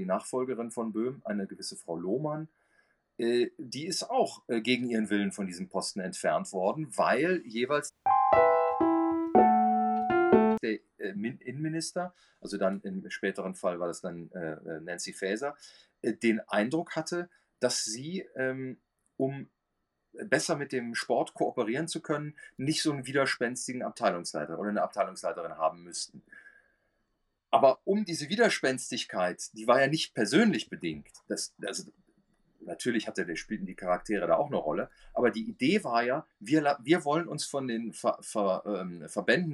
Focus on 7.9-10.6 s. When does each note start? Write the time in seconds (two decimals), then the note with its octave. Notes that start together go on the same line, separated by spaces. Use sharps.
8.06 G5 G#5 C6
8.33 B4 E5
8.81 E4
9.35 A3 A4 F#5
10.10 F4
10.32 A3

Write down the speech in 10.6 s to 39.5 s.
der äh, Innenminister, also dann im späteren Fall war das dann Nancy Faeser, den Eindruck hatte, dass sie, ähm, um besser mit dem Sport kooperieren zu können, nicht so einen widerspenstigen Abteilungsleiter oder eine Abteilungsleiterin haben müssten. Aber um diese Widerspenstigkeit, die war ja nicht persönlich bedingt. Das, also, natürlich hatte der spielten die Charaktere da auch eine Rolle. Aber die Idee war ja, wir, wir wollen uns von den Ver, Ver, ähm, Verbänden